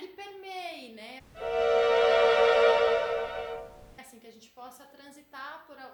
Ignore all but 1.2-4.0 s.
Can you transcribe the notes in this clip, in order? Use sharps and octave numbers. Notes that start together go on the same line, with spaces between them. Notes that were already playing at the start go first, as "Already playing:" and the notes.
A#4 C5 D5 E5 F#5